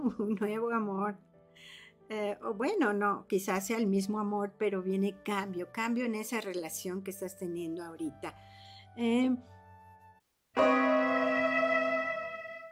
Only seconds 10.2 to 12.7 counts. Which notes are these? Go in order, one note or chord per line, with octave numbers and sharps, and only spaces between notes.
C4 B4 C#5 D#5 E5